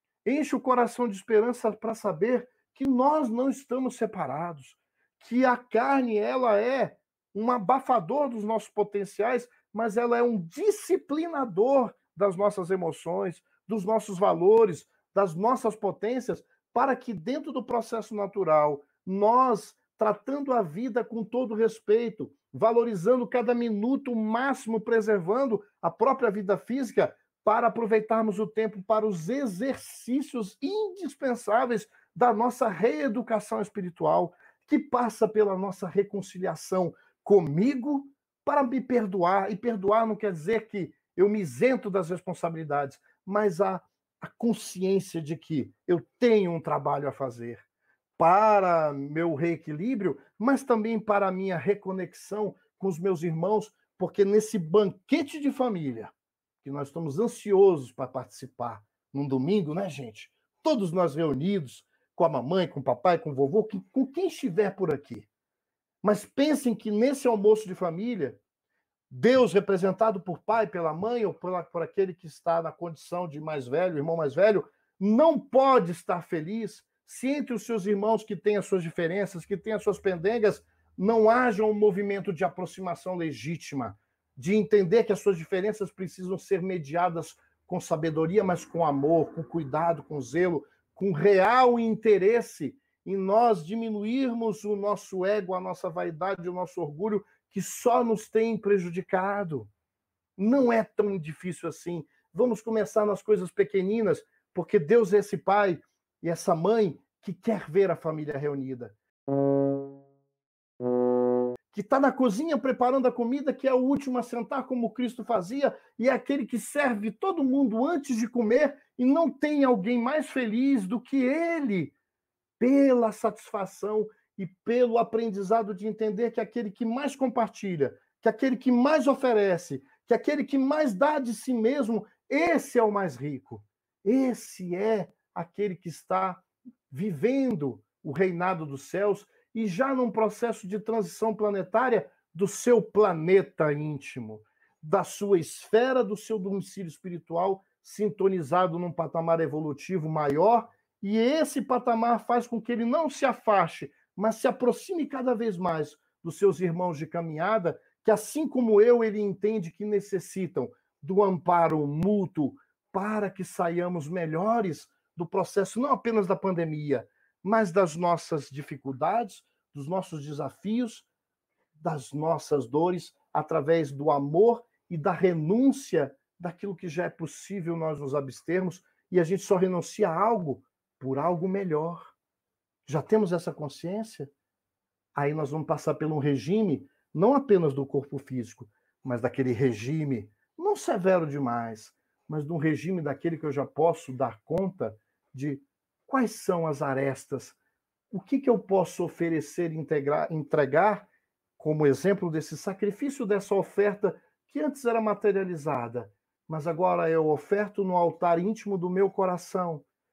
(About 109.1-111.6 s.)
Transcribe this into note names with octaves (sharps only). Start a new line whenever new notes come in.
C#3
B2